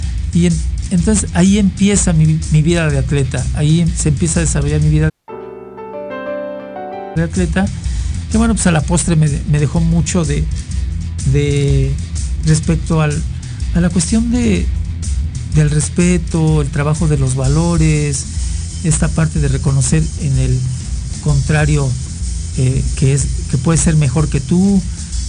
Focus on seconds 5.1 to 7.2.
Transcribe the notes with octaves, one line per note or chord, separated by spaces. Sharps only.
C2 B2 G3 A4 A5
A4 A5
D4 D5
C4 C5
D4 D5
D4 D5
F#4 F#5
G4 G5